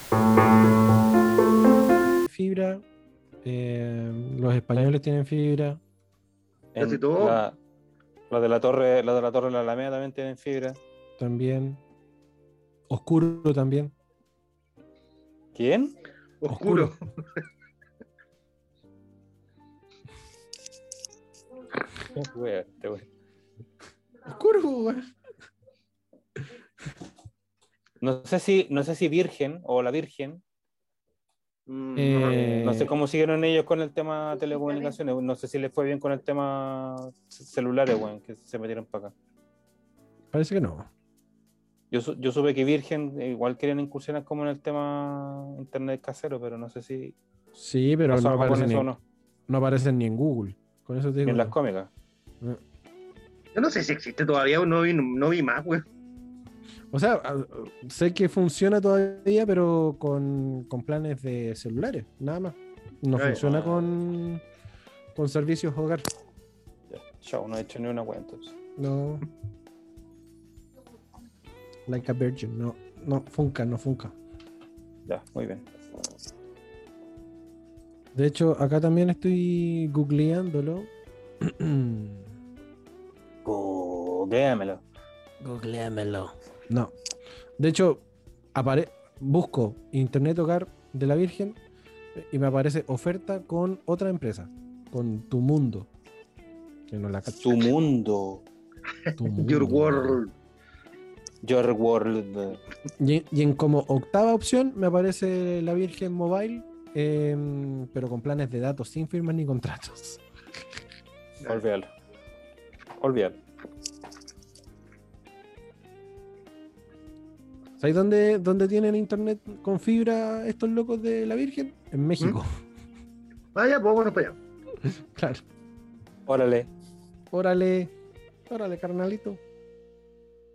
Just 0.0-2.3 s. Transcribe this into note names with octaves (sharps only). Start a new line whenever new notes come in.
A2
A2
A2
A2
F4
A3
C4
F4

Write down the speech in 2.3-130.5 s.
fibra. eh, los españoles tienen fibra. Casi todo. La, la de la torre, la de la torre de la Alameda también tienen fibra. También. Oscuro también. ¿Quién? Oscuro. Oscuro, weón. No sé si, no sé si Virgen o la Virgen, Eh, no sé cómo siguieron ellos con el tema telecomunicaciones, no sé si les fue bien con el tema celulares, weón, que se metieron para acá. Parece que no. Yo, yo supe que Virgen eh, igual querían incursionar como en el tema internet casero, pero no sé si Sí, pero no aparecen, ni, no, no aparecen ni en Google. Con eso te digo. en las cómicas. Yo no sé si existe todavía, no vi, no vi más, güey. O sea, sé que funciona todavía, pero con, con planes de celulares, nada más. No funciona ah. con, con servicios hogar. Ya, Chao, no he hecho ni una wea entonces. No. Like a virgin, no. No, funca, no funca. Ya, muy bien. De hecho, acá también estoy googleándolo. Googleamelo. Googleamelo. No. De hecho, apare busco Internet Hogar de la Virgen y me aparece oferta con otra empresa, con Tu Mundo. Que no la. Tu mundo. Tu Mundo. Your World. Your world. Y, y en como octava opción me aparece la Virgen Mobile, em, pero con planes de datos sin firmas ni contratos. Olvídalo. Olvídalo. ¿Sabéis dónde, dónde tienen internet con fibra estos locos de la Virgen? En México. Vaya, pues vámonos para allá. Claro. Órale. Órale, órale, carnalito.